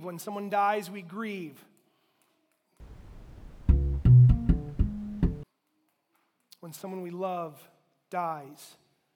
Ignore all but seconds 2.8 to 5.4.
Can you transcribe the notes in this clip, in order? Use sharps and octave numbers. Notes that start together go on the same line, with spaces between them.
C#2
B2
A#3
D3
G#3
D3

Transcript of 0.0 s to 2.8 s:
When someone dies, we grieve.